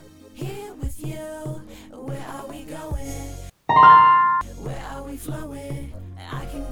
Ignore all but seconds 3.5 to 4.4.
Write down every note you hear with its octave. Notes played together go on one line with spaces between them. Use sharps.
A#5
C6
F6
A6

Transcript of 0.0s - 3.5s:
here with you. Where are we going?